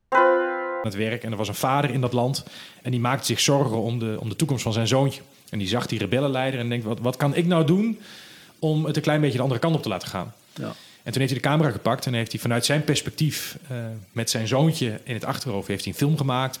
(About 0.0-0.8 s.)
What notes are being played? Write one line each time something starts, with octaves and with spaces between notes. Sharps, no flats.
C4 F4 B4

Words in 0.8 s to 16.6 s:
het werk. En er was een vader in dat land. En die maakte zich zorgen om de, om de toekomst van zijn zoontje. En die zag die rebellenleider en denkt: wat, wat kan ik nou doen om het een klein beetje de andere kant op te laten gaan? Ja. En toen heeft hij de camera gepakt en heeft hij vanuit zijn perspectief eh, met zijn zoontje in het achterhoofd heeft hij een film gemaakt,